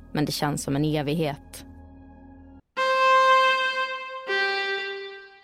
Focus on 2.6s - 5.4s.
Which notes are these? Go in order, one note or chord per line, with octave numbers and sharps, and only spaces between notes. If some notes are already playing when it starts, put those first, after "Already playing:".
C5
G4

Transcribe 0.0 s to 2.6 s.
men det känns som en evighet.